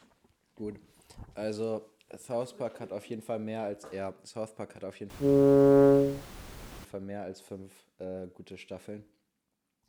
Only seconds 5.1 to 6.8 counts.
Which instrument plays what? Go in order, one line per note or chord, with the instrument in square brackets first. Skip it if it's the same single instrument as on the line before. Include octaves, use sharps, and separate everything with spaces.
[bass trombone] C#3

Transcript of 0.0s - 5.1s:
Gut. Also, South Park hat auf jeden Fall mehr als, ja, South Park hat auf jeden